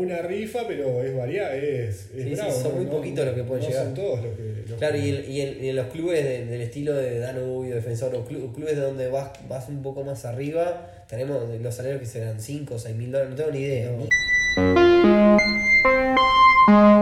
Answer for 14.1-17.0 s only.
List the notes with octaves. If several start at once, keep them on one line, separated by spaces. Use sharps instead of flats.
B6
F#2
F4
G#3
C7
C4
C6
G#3